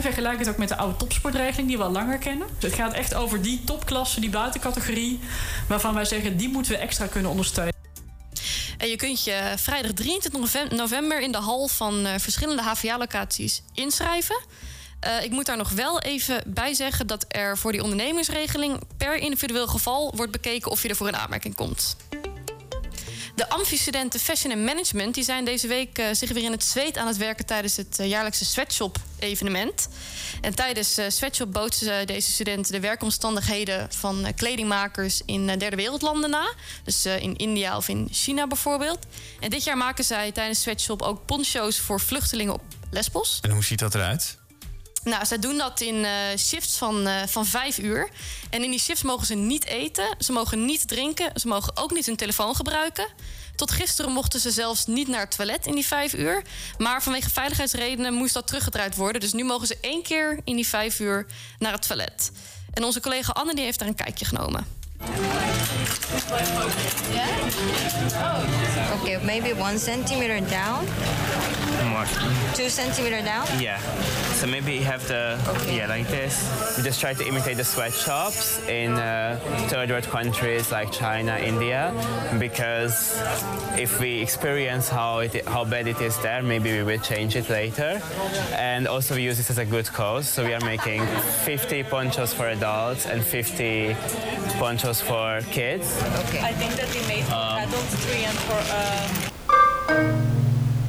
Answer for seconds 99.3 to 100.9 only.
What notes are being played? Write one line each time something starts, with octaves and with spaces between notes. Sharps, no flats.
C5 C#5 D6
A#2 C#3 D#4 A#4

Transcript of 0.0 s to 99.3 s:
Vergelijk het ook met de oude topsportregeling die we al langer kennen. Dus het gaat echt over die topklasse, die buitencategorie, waarvan wij zeggen die moeten we extra kunnen ondersteunen. En je kunt je vrijdag 23 novem- november in de hal van eh, verschillende HVA-locaties inschrijven. Eh, ik moet daar nog wel even bij zeggen dat er voor die ondernemingsregeling per individueel geval wordt bekeken of je er voor in aanmerking komt. De amfistudenten Fashion en Management die zijn deze week eh, zich weer in het zweet aan het werken tijdens het eh, jaarlijkse sweatshop-evenement. En tijdens eh, sweatshop bootsen deze studenten de werkomstandigheden van kledingmakers in derde wereldlanden na. Dus in India of in China bijvoorbeeld. En dit jaar maken zij tijdens sweatshop ook poncho's voor vluchtelingen op Lesbos. En hoe ziet dat eruit? Nou, zij doen dat in eh, shifts van, eh, van vijf uur. En in die shifts mogen ze niet eten, ze mogen niet drinken, ze mogen ook niet hun telefoon gebruiken. Tot gisteren mochten ze zelfs niet naar het toilet in die vijf uur. Maar vanwege veiligheidsredenen moest dat teruggedraaid worden. Dus nu mogen ze één keer in die vijf uur naar het toilet. En onze collega Anne die heeft daar een kijkje genomen. Okay, maybe one centimeter down, More. two centimeter down. Yeah. So maybe you have the yeah like this. We just try to imitate the sweatshops in uh, third world countries like China, India, because if we experience how it how bad it is there, maybe we will change it later. And also we use this as a good cause. So we are making 50 ponchos for adults and 50 ponchos for kids. Okay. I think that they made for Um, adults three and for uh,